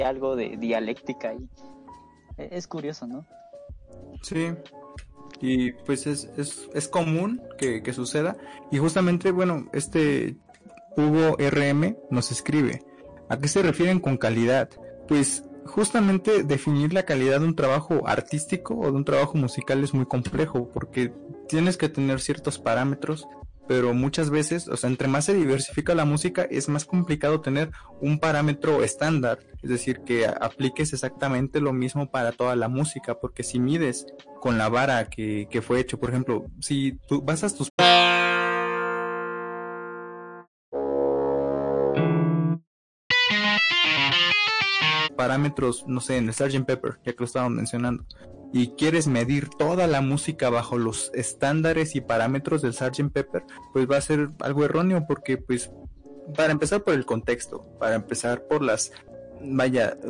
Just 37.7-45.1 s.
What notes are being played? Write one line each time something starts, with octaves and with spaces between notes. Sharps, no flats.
F3 A#3
C#2
D3 E3
B4
G#3
G#3
E5
F4
D#3
C#3
F3
G#4
A4
G4
D#3